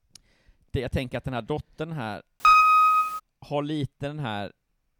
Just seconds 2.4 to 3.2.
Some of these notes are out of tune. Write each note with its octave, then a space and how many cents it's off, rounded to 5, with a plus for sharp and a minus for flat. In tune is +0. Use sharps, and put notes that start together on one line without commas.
D#6 +20